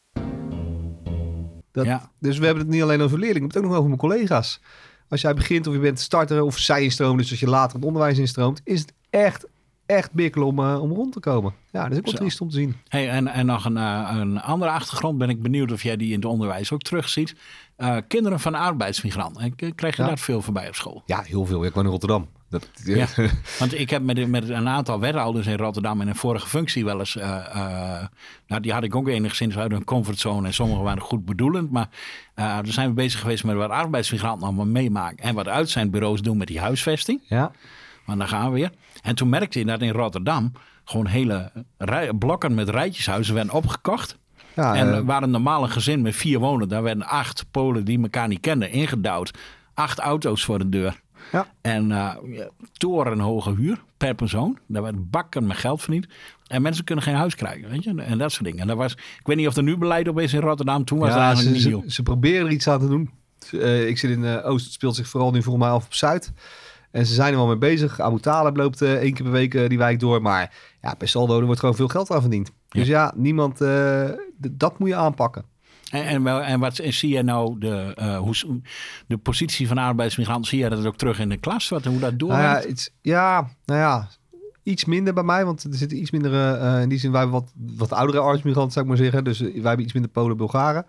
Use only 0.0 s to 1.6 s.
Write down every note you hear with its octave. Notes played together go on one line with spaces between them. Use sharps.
C3 D#3 A#3
E2
E2